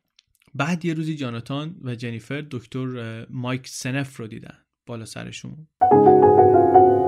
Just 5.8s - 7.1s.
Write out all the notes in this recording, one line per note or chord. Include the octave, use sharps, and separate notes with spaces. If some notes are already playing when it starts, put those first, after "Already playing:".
F#5
C#3 G#3 D#4 G#4 G#5
F#4 F#5
G#4 G#5
F#4 F#5
F4 F5
F#4 F#5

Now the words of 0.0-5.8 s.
بعد یه روزی جاناتان و جنیفر دکتر مایک سنف رو دیدن بالا سرشون.